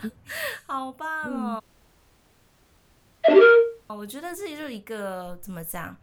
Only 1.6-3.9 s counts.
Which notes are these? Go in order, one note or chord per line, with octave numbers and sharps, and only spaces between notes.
E5
D4
G4
A#4